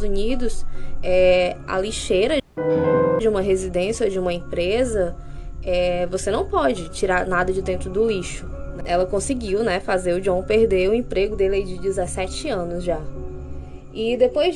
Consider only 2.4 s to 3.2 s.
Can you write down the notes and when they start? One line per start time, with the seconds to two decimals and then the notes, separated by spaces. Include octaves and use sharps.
2.57 D#3 B4
2.75 F2 B4
2.84 C5
2.93 C3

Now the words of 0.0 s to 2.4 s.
Unidos, é, a lixeira